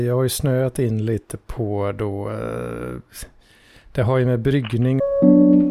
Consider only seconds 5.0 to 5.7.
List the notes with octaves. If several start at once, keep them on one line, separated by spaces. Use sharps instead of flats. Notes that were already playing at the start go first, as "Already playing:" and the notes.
Already playing: C#5
F#3 B3 D4